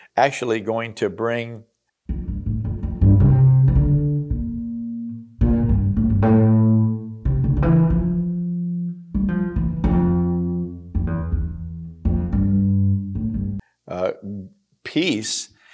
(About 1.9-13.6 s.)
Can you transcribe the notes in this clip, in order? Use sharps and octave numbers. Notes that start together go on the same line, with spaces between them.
F2
G2
A2
F2
F2
G2
C3
E3
D3
A#2
A#2
G2
A2
G2
A2
C3
D3
D3
E3
F3
G3
F3
E3
F2
F2
E2
E2
F2
G2
A2
G2